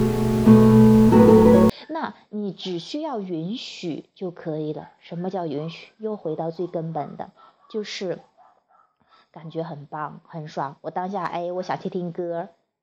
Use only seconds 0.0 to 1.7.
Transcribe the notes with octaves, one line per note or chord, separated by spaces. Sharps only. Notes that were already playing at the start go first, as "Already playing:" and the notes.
Already playing: B2 A3 G#4
B2 A3
A2 F#3 B3 A4
B4
A4
B4
C#5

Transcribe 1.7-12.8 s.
那你只需要允许就可以了。什么叫允许？又回到最根本的，就是。感觉很棒，很爽。我当下，哎，我想听听歌。